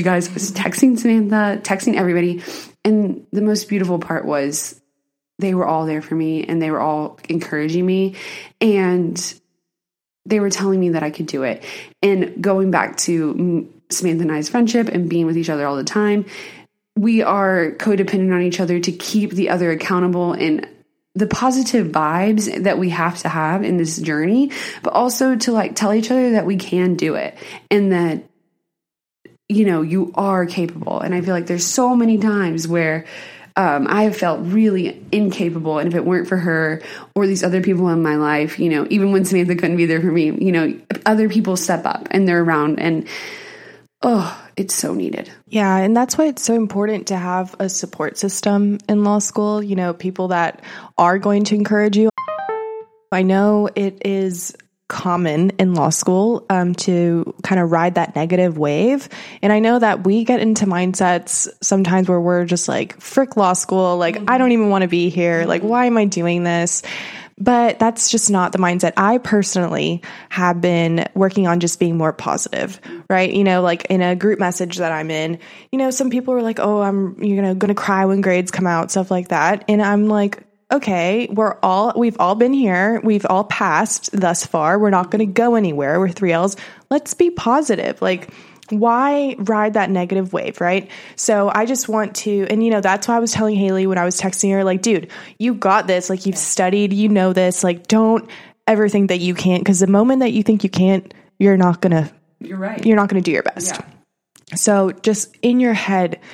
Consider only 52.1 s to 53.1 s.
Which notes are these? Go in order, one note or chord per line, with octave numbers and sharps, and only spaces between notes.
C6
D#5
G5
A4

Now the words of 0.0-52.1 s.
You guys I was texting Samantha, texting everybody. And the most beautiful part was they were all there for me and they were all encouraging me. And they were telling me that I could do it. And going back to Samantha and I's friendship and being with each other all the time, we are codependent on each other to keep the other accountable and the positive vibes that we have to have in this journey, but also to like tell each other that we can do it and that you know you are capable. And I feel like there's so many times where um, I have felt really incapable, and if it weren't for her or these other people in my life, you know, even when Samantha couldn't be there for me, you know, other people step up and they're around and oh, it's so needed. Yeah, and that's why it's so important to have a support system in law school, you know, people that are going to encourage you.